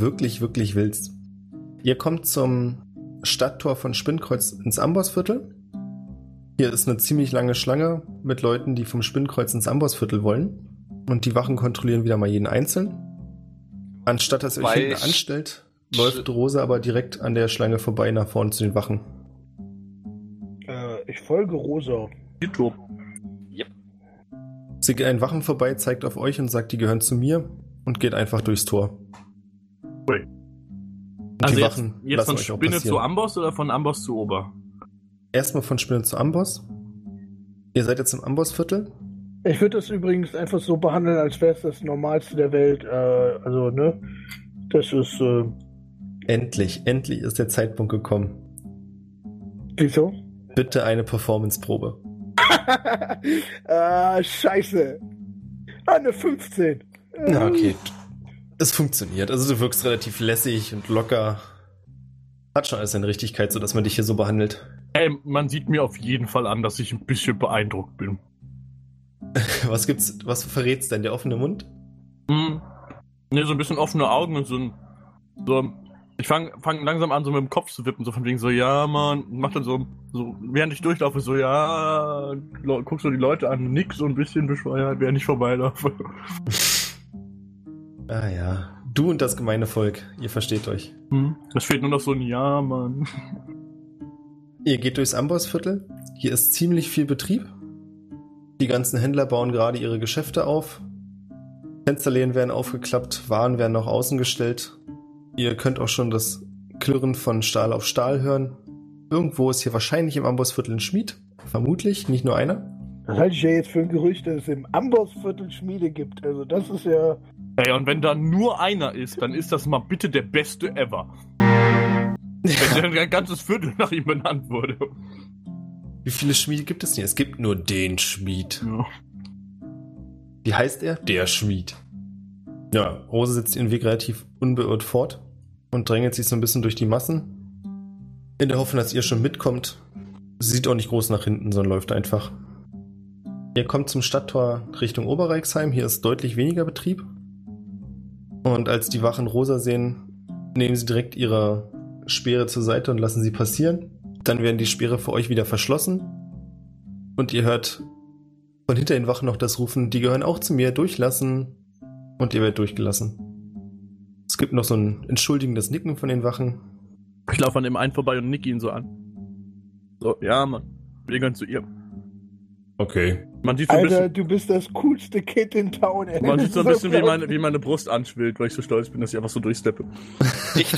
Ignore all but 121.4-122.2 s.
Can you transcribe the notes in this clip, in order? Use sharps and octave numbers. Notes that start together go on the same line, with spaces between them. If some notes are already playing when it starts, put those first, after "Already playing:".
Already playing: A#2 G3 A#3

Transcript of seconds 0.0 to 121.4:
wirklich, wirklich willst. Ihr kommt zum Stadttor von Spinnkreuz ins Ambossviertel. Hier ist eine ziemlich lange Schlange mit Leuten, die vom Spinnkreuz ins Ambossviertel wollen. Und die Wachen kontrollieren wieder mal jeden einzeln. Anstatt dass ihr euch hinten anstellt, läuft Rosa aber direkt an der Schlange vorbei nach vorne zu den Wachen. Ich folge Rosa. YouTube. Sie geht einen Wachen vorbei, zeigt auf euch und sagt, die gehören zu mir und geht einfach durchs Tor. Ui. Und Also die jetzt, Wachen jetzt von Spinne zu Amboss oder von Amboss zu Ober? Erstmal von Spinne zu Amboss. Ihr seid jetzt im Ambossviertel. Ich würde das übrigens einfach so behandeln, als wäre es das Normalste der Welt. Äh, also, ne? Das ist, äh, Endlich, endlich ist der Zeitpunkt gekommen. wieso? Bitte eine Performance-Probe. ah, scheiße. Eine 15. Na, okay. Es funktioniert. Also du wirkst relativ lässig und locker. Hat schon alles seine Richtigkeit, so dass man dich hier so behandelt. Ey, man sieht mir auf jeden Fall an, dass ich ein bisschen beeindruckt bin. Was gibt's, was verrätst denn der offene Mund? Hm. Ne, so ein bisschen offene Augen und so ein. So, ich fange fang langsam an, so mit dem Kopf zu wippen, so von wegen so, ja, man, mach dann so, so, während ich durchlaufe, so, ja, guck so die Leute an, nix so ein bisschen bescheuert, während ich vorbeilaufe. Ah ja. Du und das gemeine Volk, ihr versteht euch. Hm. Es fehlt nur noch so ein Ja, Mann. Ihr geht durchs Ambossviertel. Hier ist ziemlich viel Betrieb. Die ganzen Händler bauen gerade ihre Geschäfte auf. Fensterläden werden aufgeklappt, Waren werden nach außen gestellt. Ihr könnt auch schon das Klirren von Stahl auf Stahl hören. Irgendwo ist hier wahrscheinlich im Ambossviertel ein Schmied. Vermutlich, nicht nur einer. Das halte ich ja jetzt für ein Gerücht, dass es im Ambossviertel Schmiede gibt. Also, das ist ja. Ey, und wenn da nur einer ist, dann ist das mal bitte der beste ever.